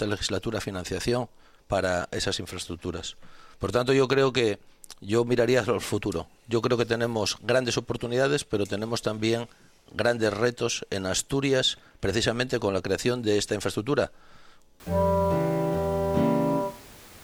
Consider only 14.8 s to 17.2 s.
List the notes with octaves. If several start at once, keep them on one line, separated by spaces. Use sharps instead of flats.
F2 G3
C#3 E3
E2
C#3 E3 A#3 C#4